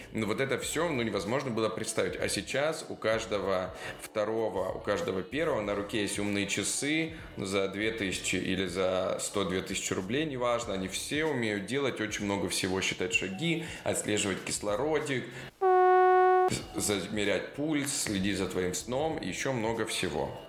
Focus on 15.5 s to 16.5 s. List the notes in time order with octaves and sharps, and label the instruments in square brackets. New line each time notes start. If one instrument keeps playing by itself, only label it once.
[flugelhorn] F#4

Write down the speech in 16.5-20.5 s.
замерять пульс, следить за твоим сном и еще много всего.